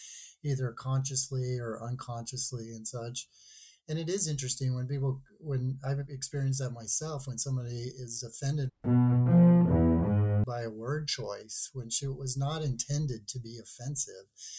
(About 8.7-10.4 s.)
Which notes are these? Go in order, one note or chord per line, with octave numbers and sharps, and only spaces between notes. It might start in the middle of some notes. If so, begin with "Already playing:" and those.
B2
F3
E2
G#2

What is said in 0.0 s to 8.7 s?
either consciously or unconsciously and such and it is interesting when people when i've experienced that myself when somebody is offended